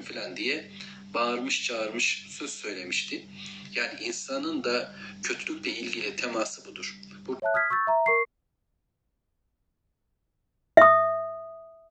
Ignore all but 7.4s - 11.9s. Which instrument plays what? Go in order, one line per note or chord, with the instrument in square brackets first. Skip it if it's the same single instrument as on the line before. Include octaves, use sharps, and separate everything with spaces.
[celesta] C#5 E5 A5 F#6
D#6 F6 G#6 B6
C#6 E6 G6 A6
E5 A#5
A#4 C#6 C7
[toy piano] E5 D#6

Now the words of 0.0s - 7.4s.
filan diye bağırmış çağırmış söz söylemişti. Yani insanın da kötülükle ilgili teması budur. Bu